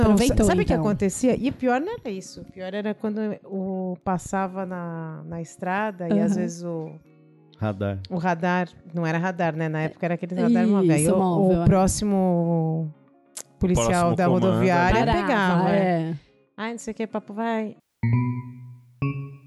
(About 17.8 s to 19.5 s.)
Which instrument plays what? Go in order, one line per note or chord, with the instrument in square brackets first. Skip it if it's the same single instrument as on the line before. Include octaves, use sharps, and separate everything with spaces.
[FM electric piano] A#2
B2
C#3